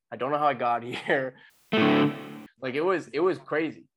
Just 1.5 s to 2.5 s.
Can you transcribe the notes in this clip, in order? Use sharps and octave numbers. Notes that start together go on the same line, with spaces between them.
A2 D3 A3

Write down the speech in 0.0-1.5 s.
I don't know how I got here.